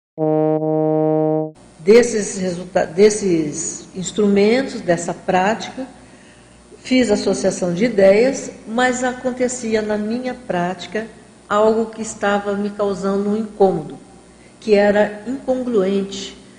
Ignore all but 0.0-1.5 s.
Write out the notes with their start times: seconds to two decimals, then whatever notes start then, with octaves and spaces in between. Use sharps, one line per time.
0.19 D#3
0.59 D#3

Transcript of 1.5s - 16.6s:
desses, desses instrumentos, dessa prática, Fiz associação de ideias, mas acontecia na minha prática algo que estava me causando um incômodo, que era incongruente,